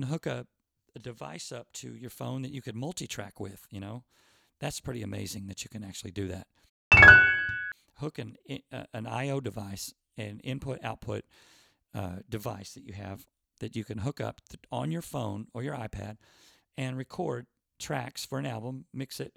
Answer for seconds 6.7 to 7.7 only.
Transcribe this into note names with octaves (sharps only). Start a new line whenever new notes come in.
E7
C#7
G#6
F#6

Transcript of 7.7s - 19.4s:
Hook an uh, an I/O device, an input-output uh, device that you have that you can hook up on your phone or your iPad and record tracks for an album, mix it,